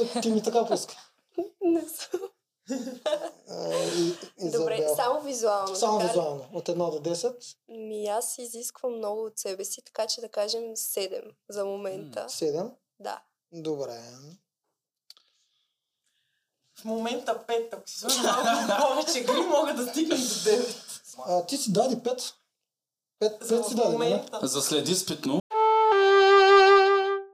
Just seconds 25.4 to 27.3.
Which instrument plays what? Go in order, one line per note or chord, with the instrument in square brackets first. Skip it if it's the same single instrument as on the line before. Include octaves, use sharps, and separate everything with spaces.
[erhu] A4
G4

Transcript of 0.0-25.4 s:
ти ми така пуска. Не съм. И, Добре, само визуално. Само така визуално. От 1 до 10. Ми аз изисквам много от себе си, така че да кажем 7 за момента. 7. Да. Добре. В момента 5, ако си сложа малко повече гри, мога да стигна до 9. А, ти си даде 5. 5, За 5 си даде, не? момента. За след изпитно.